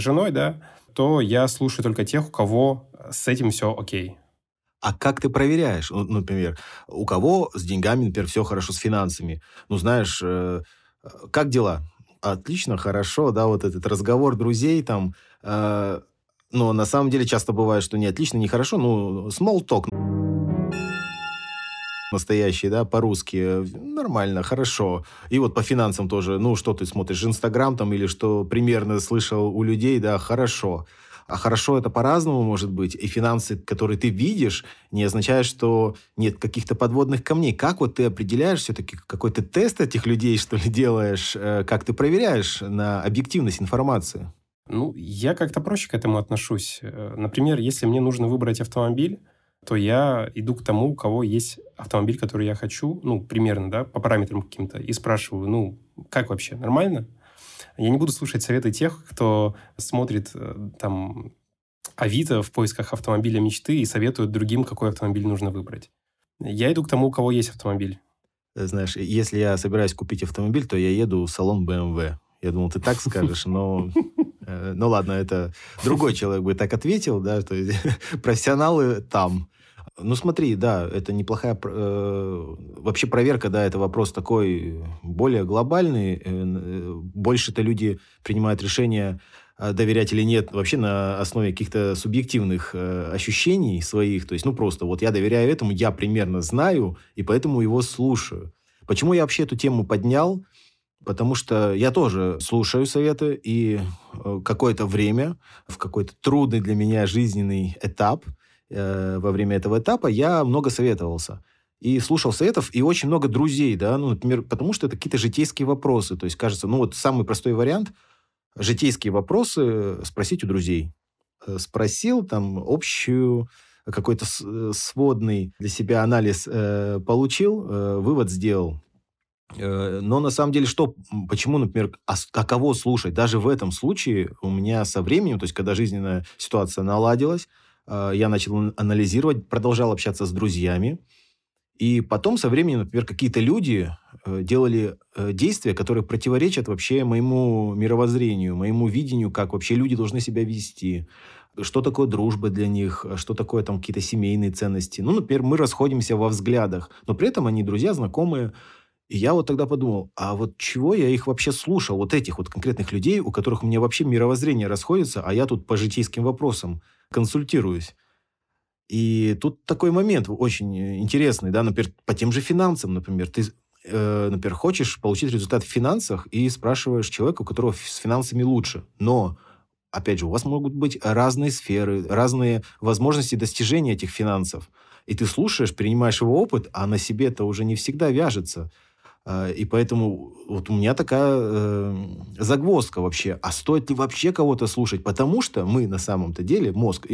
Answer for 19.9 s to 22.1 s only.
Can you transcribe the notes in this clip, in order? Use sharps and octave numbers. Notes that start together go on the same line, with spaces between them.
G2 D#3
E2 F#3
G#5 F6 A6 E7